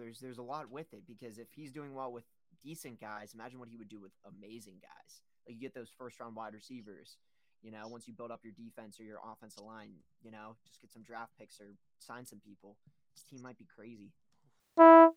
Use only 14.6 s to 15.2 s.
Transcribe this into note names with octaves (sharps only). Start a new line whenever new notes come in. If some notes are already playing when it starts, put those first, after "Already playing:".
E4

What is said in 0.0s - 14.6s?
There's there's a lot with it because if he's doing well with decent guys, imagine what he would do with amazing guys. Like you get those first round wide receivers. You know, once you build up your defense or your offensive line, you know, just get some draft picks or sign some people. This team might be crazy.